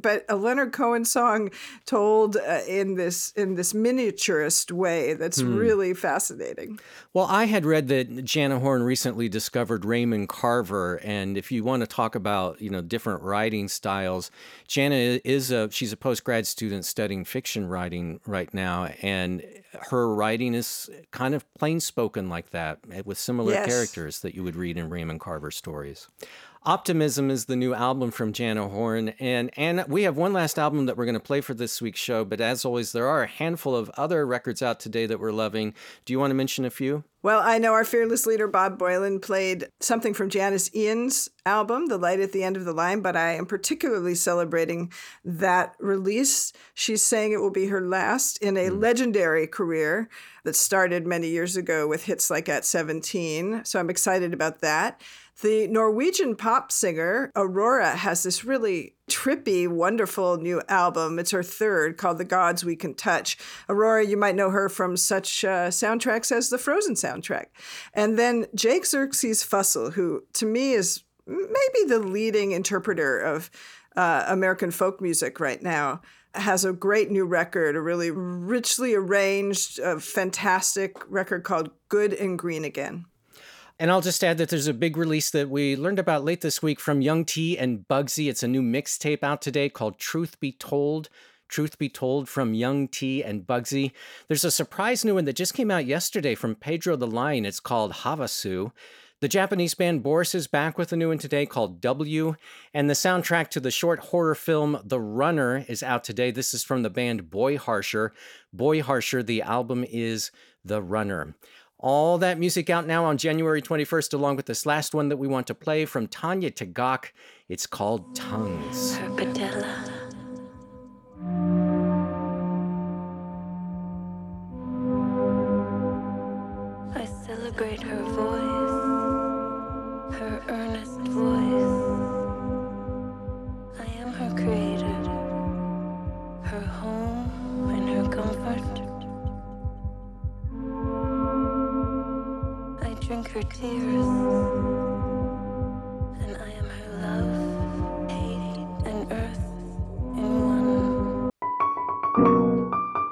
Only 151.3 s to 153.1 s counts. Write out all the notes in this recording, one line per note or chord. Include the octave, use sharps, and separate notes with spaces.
B5
C#6
B5
C#6
C#6
C#2 B2 F#3 A#3 D6
C#6
D6
D6